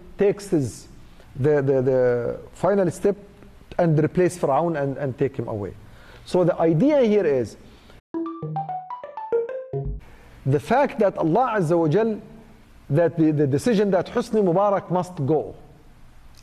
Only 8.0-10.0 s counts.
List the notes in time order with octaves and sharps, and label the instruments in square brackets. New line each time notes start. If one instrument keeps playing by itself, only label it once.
[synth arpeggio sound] E4
D6
D#3
G5
F#5
B5
D5
A5
A#4
C5
C#3
G1